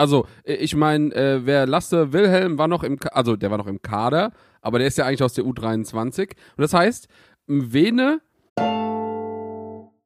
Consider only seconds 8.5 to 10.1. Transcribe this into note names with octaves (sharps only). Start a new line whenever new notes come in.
G2 A3 E5 F5 A5